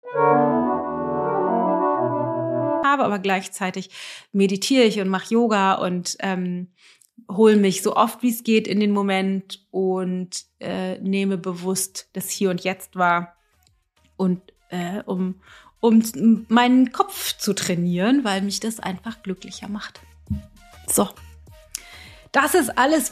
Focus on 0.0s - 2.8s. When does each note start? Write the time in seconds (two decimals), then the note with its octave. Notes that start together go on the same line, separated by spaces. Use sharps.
0.06 B4
0.14 D3 A#4 C#5
0.30 B3 D4
0.47 E2 E4
0.63 E2 D4 F#4
0.72 E4
0.79 E2 D4 F#4
0.96 D3
1.13 F#3
1.24 A#4
1.28 F#3 G4
1.38 F#4
1.45 A#3 E4
1.61 D4 E4
1.77 D4 F#4
1.93 B2 E4
2.08 B2 D4
2.22 B2 E4
2.43 B2
2.59 D4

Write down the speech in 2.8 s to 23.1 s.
habe, aber gleichzeitig meditiere ich und mache Yoga und ähm, hole mich so oft wie es geht in den Moment und äh, nehme bewusst das Hier und Jetzt wahr und äh, um um meinen Kopf zu trainieren, weil mich das einfach glücklicher macht. So. Das ist alles,